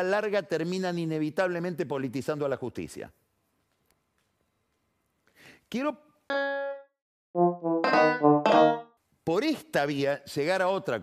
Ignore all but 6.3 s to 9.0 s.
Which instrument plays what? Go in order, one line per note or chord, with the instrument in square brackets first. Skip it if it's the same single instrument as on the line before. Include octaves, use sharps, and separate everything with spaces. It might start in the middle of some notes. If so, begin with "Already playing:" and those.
Already playing: [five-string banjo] C#4
[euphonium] F3
E3
[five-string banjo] C4
[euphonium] D#3 [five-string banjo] B3
[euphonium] D3
[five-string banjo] A3
[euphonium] D#3 [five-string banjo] A#3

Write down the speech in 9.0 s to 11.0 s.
por esta vía llegar a otra